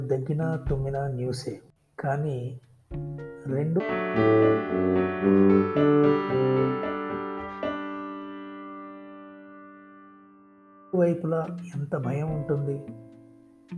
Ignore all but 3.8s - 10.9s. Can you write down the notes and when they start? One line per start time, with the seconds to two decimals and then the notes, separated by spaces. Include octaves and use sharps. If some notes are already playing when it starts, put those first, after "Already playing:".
Already playing: A3 D4 G4
3.89 F#3
4.16 A2 G4
4.42 D4
4.69 F#2 A3
4.96 F#3
5.23 G2 G3
5.49 A4
5.76 D3 D4
6.04 G3
6.30 C3 G3
6.56 A4
6.83 D4
7.10 G3
7.37 G4
7.63 D4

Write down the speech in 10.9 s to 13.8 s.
వైపులా ఎంత భయం ఉంటుంది?